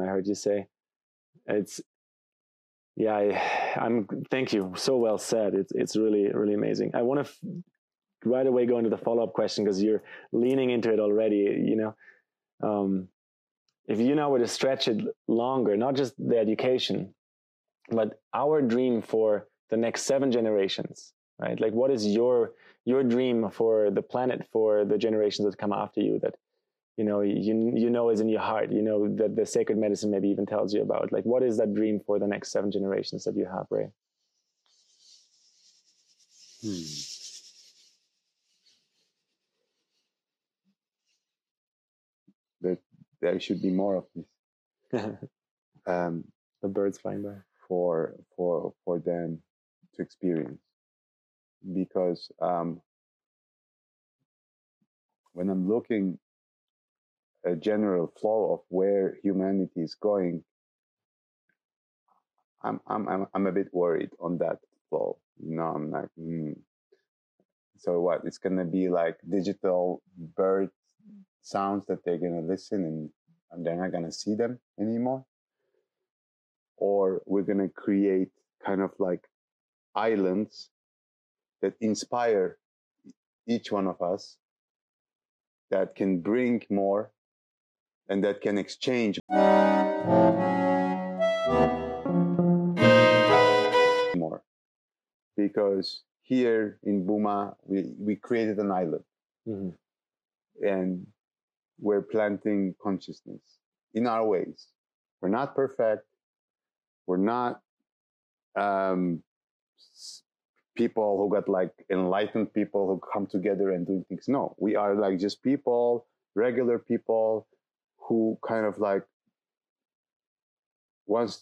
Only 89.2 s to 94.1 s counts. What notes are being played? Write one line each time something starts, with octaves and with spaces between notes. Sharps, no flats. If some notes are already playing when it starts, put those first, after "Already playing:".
G3 C#4 D#4 F#5
A2 C3 F3
F#3 C#4
E5
D#2 C3 E3 B3 G4
F3 C#4
F3
A#2 A3 D#4 C5
G#4 B4 E5 F#5
B4